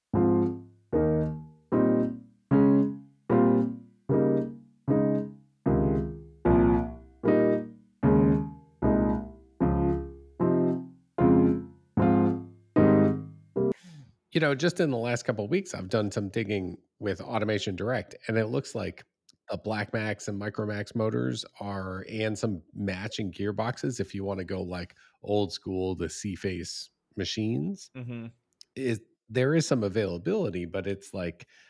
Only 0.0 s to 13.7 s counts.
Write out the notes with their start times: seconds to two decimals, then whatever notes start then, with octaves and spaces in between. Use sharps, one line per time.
0.13 G#2 F3 C4 F4
0.93 D#2 D#3 A#3 D#4
1.72 A#2 G3 C4 D#4
2.51 C#3 G#3 C#4
3.30 A#2 G3 C4 F4
4.09 C#3 G3 A#3 D#4
4.88 C#3 G#3 D#4
5.66 C#2 C3 D#3 G#3
6.45 C2 A#2 F3
7.23 A#2 G3 A#3 D#4
8.03 D#2 C#3 G#3 C#4
8.82 C2 A#2 G#3 D#4
9.60 C#2 C#3 F3
10.40 C3 F3 C4 D#4
11.18 F2 C#3 G#3 C4 F4
11.97 G#2 F3 C4 F4
12.76 G#2 D#3 G3 C4 D#4
13.56 C3 G3 A#3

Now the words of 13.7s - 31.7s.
You know, just in the last couple of weeks, I've done some digging with Automation Direct, and it looks like the Black Max and Micromax motors are, and some matching gearboxes. If you want to go like old school, the C face machines, hmm is there is some availability, but it's like,